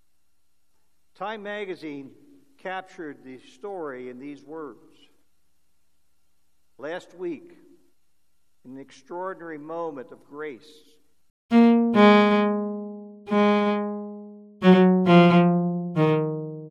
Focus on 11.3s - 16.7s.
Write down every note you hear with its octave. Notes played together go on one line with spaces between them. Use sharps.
A#3
G#3
G#3
F#3
F3
D#3